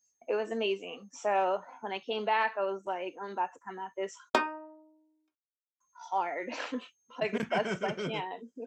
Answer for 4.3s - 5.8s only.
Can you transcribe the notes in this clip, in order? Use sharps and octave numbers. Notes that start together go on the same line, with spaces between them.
D#4